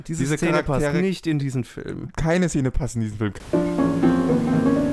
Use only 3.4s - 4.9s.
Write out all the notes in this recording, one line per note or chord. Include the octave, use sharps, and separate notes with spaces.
F3 D4
E2 C#4
F3 C4
D#2 B3
C4
D#2
C#4
D4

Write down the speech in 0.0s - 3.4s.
Diese, Diese Szene passt Charaktere- nicht in diesen Film. Keine Szene passt in diesem Film.